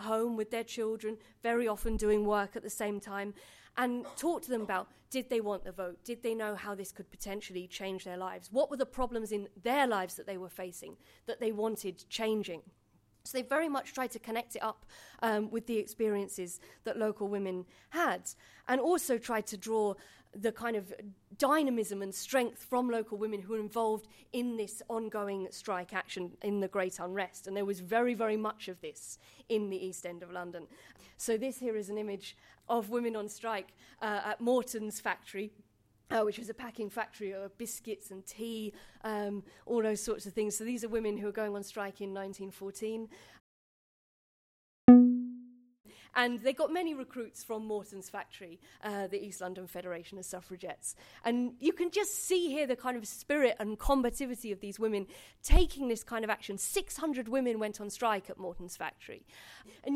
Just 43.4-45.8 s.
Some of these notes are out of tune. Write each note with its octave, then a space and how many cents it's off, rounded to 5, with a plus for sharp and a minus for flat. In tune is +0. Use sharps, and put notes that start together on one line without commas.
B3 -10